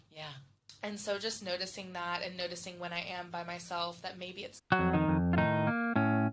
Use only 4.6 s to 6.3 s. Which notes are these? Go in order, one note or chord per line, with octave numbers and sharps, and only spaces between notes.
F#3 F#4
F2
D#3 D#4
F2
F4
A2 D#3 D#4
A#3
A2 C#4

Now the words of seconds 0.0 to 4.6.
Yeah. And so just noticing that and noticing when I am by myself that maybe it's